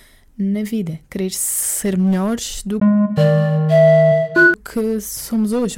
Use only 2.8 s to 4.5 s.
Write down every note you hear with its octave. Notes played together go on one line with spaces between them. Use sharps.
G#3
D#3 D5
E5
F4 F#6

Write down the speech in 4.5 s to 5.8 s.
que somos hoje,